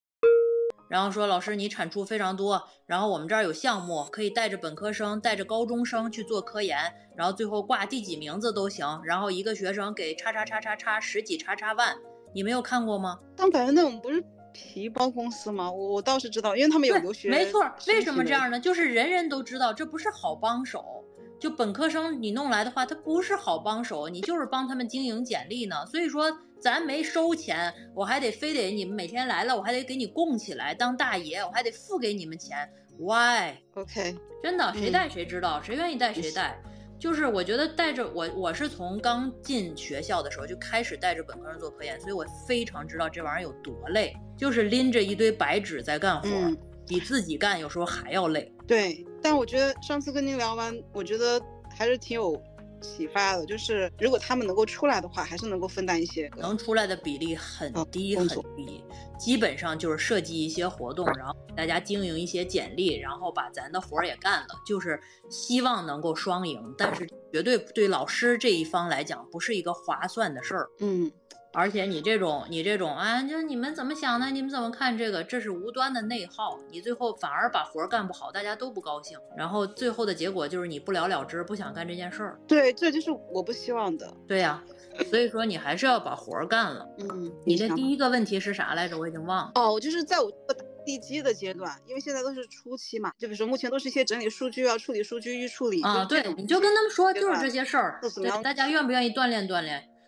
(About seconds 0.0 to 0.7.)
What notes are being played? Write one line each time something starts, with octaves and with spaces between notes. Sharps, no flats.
A#4